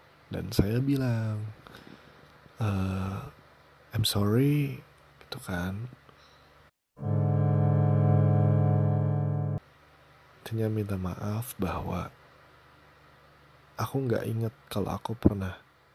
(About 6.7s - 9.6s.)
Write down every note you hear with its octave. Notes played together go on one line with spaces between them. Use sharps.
G#2 D3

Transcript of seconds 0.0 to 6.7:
Dan saya bilang uh, I'm sorry gitu kan